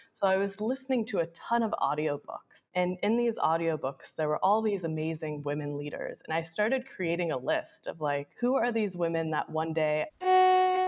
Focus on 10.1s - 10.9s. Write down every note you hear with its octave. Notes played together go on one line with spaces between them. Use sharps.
F#4